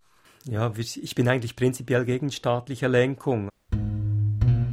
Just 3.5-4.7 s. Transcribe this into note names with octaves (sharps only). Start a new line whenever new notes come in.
G#2
B2
A#2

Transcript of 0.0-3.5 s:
Ja, ich bin eigentlich prinzipiell gegen staatliche Lenkung.